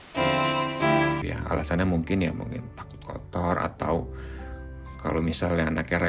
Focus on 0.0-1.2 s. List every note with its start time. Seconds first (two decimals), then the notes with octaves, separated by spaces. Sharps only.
0.14 E2 D3 F3 C4 E4
0.79 D2 D3 F3 E4 G4